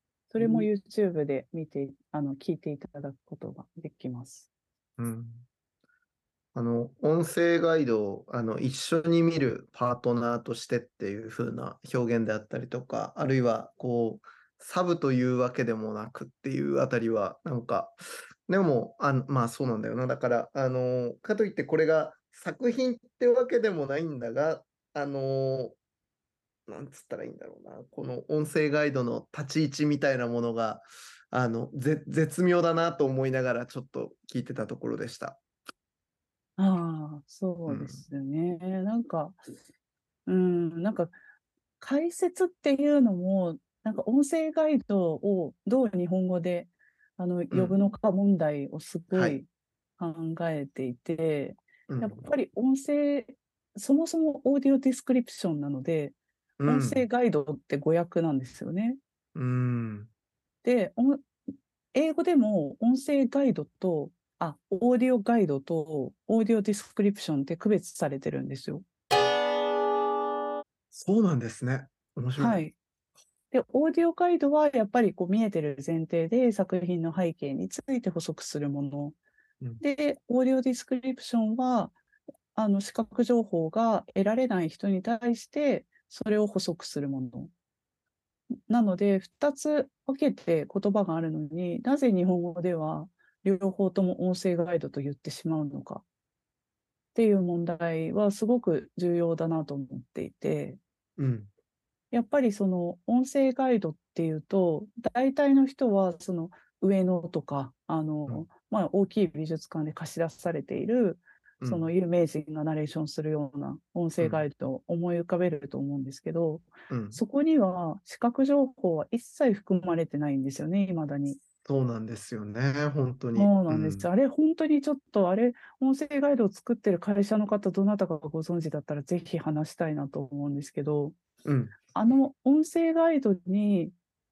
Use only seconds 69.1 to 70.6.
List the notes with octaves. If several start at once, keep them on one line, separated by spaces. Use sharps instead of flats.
B3 D4 G#4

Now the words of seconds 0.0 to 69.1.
それも YouTube で見て、あの、聞いていただくことができます。うん。あの、音声ガイドをあの一緒に見るパートナーとしてっていう風な表現であったりとか、あるいはこう、サブというわけでもなくっていうあたりは、なんか、でも、あまあそうなんだよな。だから、あの、かといってこれが作品ってわけでもないんだが、あの、なんつったらいいんだろうな。この音声ガイドの立ち位置みたいなものが、あの、ぜ絶妙だなと思いながらちょっと聞いてたところでした。ああ、そうですね。なんか、うん、なんか、解説っていうのも、なんか音声ガイドをどう日本語で、あの、呼ぶのか問題をすごはいい考えていて、うんやっぱり音声、そもそもオーディオディスクリプションなので、音声ガイドって誤訳なんですよね。うん。で、お英語でも音声ガイドと、あ、オーディオガイドとオーディオディスクリプションって区別されてるんですよ。